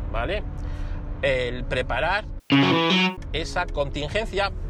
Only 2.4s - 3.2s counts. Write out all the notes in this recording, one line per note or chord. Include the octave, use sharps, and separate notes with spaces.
C#3
F#3
E3
F#3